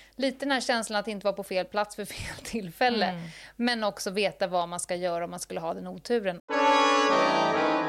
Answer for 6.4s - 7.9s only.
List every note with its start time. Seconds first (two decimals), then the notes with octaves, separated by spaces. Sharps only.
6.51 C#4 D4 A4 B4 C#5
7.09 G2 E3 A3 G4 D#5 A#5
7.53 D#3 E3 A3 C4 C#4 B4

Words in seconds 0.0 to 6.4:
lite den här känslan att inte vara på fel plats för fel tillfälle, men också veta vad man ska göra om man skulle ha den oturen.